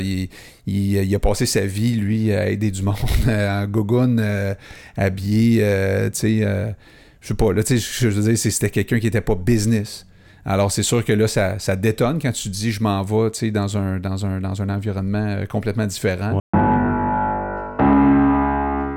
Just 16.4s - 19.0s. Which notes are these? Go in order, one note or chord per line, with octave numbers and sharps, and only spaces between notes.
G1
C#2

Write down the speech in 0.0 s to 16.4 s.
Il, il- il a passé sa vie, lui, à aider du monde en gogoune, euh, habillé, euh, tu sais, euh, je sais pas, là, tu sais, je veux dire, c'était quelqu'un qui était pas business. Alors, c'est sûr que là, ça, ça détonne quand tu dis je m'en vais, dans un, dans un, dans un environnement euh, complètement différent.